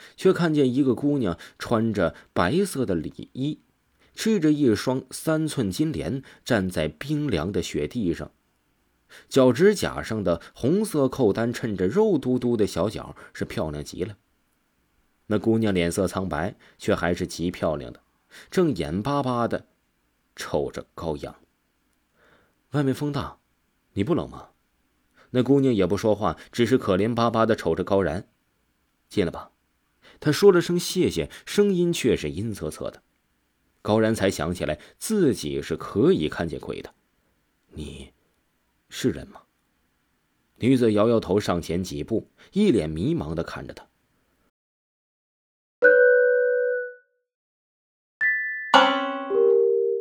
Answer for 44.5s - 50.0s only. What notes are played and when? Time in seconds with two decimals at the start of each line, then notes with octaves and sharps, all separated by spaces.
45.82 B4 C#5 F#6 G6
48.21 A6 B6
48.74 C4 C#4 B4
49.30 G4 A#4